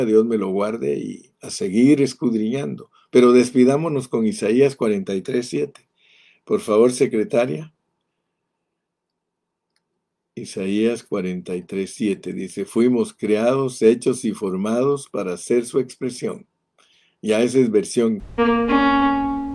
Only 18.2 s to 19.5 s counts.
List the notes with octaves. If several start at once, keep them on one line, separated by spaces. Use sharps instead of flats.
A#3
C#4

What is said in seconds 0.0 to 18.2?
Dios me lo guarde y a seguir escudriñando. Pero despidámonos con Isaías 43, 7. Por favor, secretaria. Isaías 43, 7 dice, fuimos creados, hechos y formados para hacer su expresión. Ya esa es versión